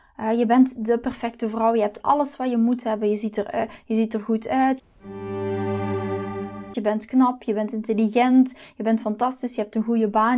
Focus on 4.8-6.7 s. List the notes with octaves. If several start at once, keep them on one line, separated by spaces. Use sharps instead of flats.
G#2 G3 D4 G4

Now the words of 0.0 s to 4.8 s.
Uh, je bent de perfecte vrouw. Je hebt alles wat je moet hebben. Je ziet, er, uh, je ziet er goed uit.